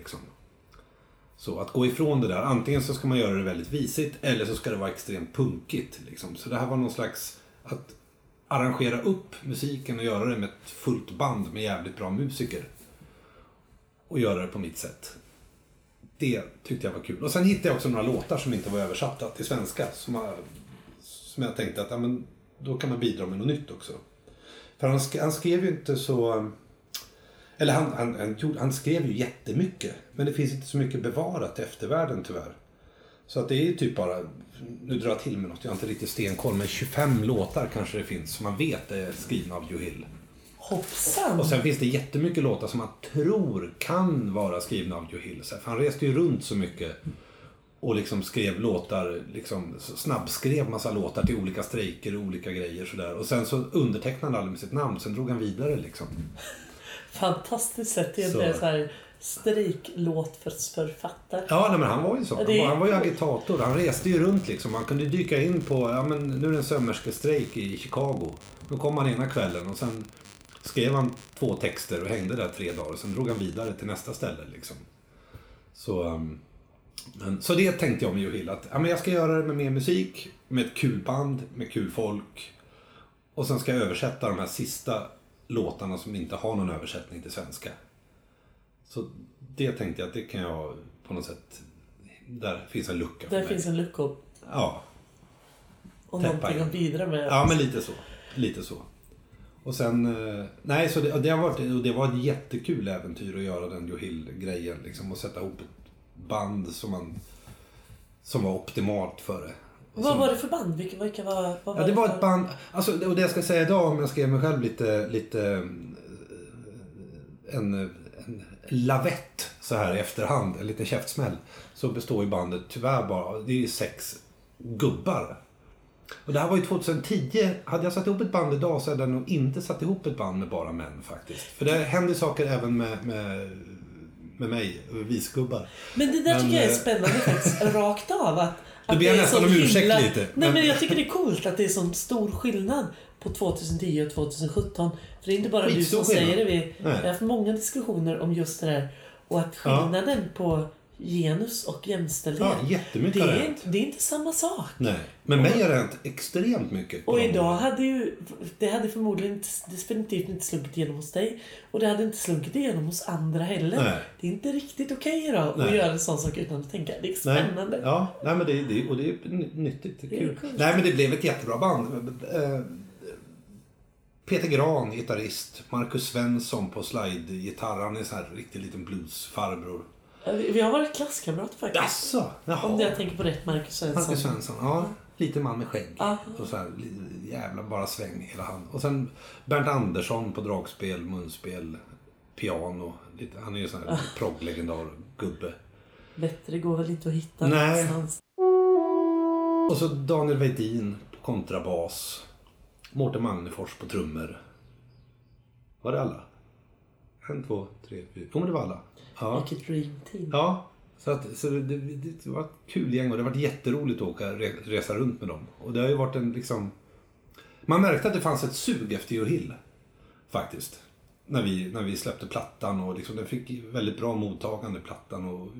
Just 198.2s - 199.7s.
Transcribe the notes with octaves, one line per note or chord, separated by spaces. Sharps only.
F#4
E4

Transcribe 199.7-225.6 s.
och så Daniel Weidin på kontrabas. Mårten Magnefors på trummor. Var det alla? En, två, tre, fyra. Jo, men det var alla. Ja. Vilket dream team. ja. Så, att, så det, det, det var ett kul gäng och det har varit jätteroligt att åka re- resa runt med dem. Och det har ju varit en liksom... Man märkte att det fanns ett sug efter Joe Hill. Faktiskt. När vi, när vi släppte plattan och liksom, den fick väldigt bra mottagande plattan och